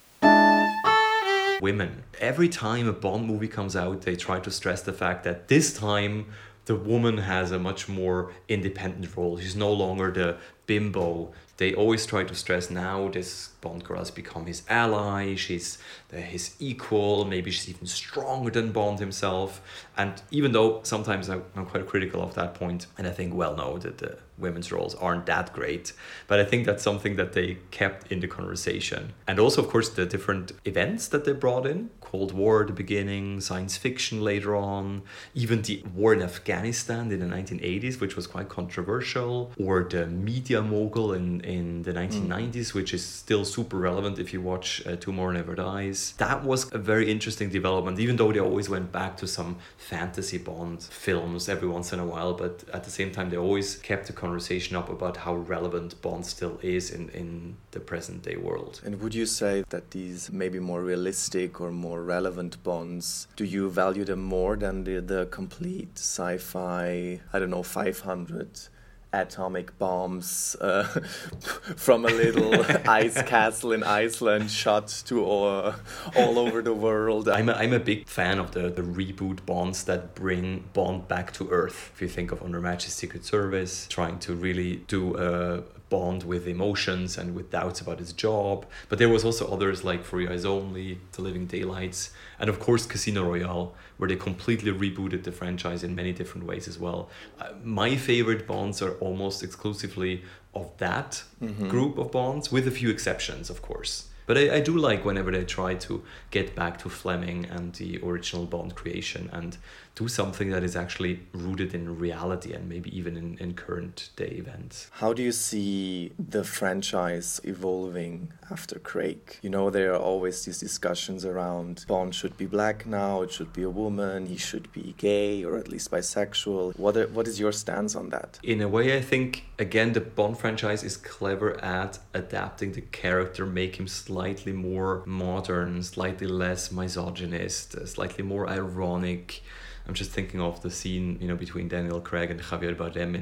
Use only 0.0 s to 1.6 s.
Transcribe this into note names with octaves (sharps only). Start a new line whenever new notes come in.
G#3 D4 E4 A5
A4 C#6 E6
G4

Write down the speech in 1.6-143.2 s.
women. Every time a Bond movie comes out, they try to stress the fact that this time the woman has a much more independent role. She's no longer the bimbo they always try to stress now this Bond girl has become his ally, she's his equal, maybe she's even stronger than Bond himself. And even though sometimes I, am quite critical of that point, and I think, well, no, that the women's roles aren't that great, but I think that's something that they kept in the conversation. And also, of course, the different events that they brought in Cold War at the beginning, science fiction later on, even the war in Afghanistan in the 1980s, which was quite controversial, or the media mogul in in the 1990s, mm. which is still super relevant if you watch uh, Tomorrow Never Dies. That was a very interesting development, even though they always went back to some fantasy Bond films every once in a while, but at the same time, they always kept the conversation up about how relevant Bond still is in, in the present day world. And would you say that these maybe more realistic or more relevant Bonds, do you value them more than the, the complete sci fi, I don't know, 500? Atomic bombs uh, from a little ice castle in Iceland shot to all, all over the world. I'm a, I'm a big fan of the, the reboot bonds that bring Bond back to Earth. If you think of On Her Majesty's Secret Service, trying to really do a Bond with emotions and with doubts about his job. But there was also others like For Your Eyes Only, The Living Daylights, and of course Casino Royale, where they completely rebooted the franchise in many different ways as well. Uh, my favorite Bonds are almost exclusively of that mm-hmm. group of Bonds, with a few exceptions, of course. But I, I do like whenever they try to get back to Fleming and the original Bond creation and do something that is actually rooted in reality and maybe even in, in current day events. How do you see the franchise evolving after Craig? You know, there are always these discussions around Bond should be black now, it should be a woman, he should be gay or at least bisexual. What, are, what is your stance on that? In a way, I think, again, the Bond franchise is clever at adapting the character, make him slightly more modern, slightly less misogynist, slightly more ironic I'm just thinking of the scene, you know, between Daniel Craig and Javier Bardem in